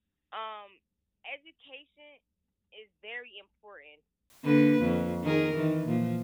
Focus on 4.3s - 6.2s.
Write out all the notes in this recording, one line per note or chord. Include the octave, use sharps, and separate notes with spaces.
D3 A#3 B4
F2
D#3 G#4 A#4
D#3 E3
A#2 F3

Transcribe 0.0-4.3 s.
Um, education is very important.